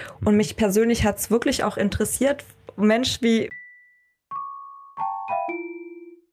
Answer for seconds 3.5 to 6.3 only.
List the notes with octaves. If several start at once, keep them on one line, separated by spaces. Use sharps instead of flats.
B6
C#6 D6
G5 A5 A#5 C#6
E5 F5 G5 B5 D#7
E4 F4 D7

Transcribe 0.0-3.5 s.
Und mich persönlich hat's wirklich auch interessiert, Mensch, wie,